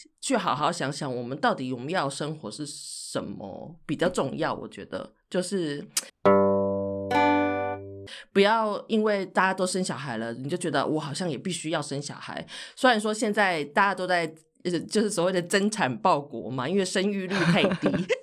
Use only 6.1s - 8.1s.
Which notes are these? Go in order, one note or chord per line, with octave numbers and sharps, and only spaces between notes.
G2
B3 D4